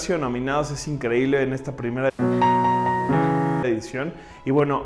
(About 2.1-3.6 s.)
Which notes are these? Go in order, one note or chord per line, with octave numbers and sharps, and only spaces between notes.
B2 F#3
A#5
A#5
A#5
C#3 E3